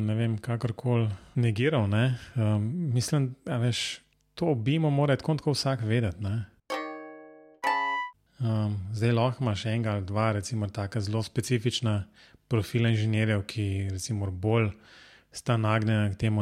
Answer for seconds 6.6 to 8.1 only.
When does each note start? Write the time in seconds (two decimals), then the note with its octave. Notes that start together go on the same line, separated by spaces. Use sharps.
6.70 D#3 G4 C#5
7.64 C#3 A5 B5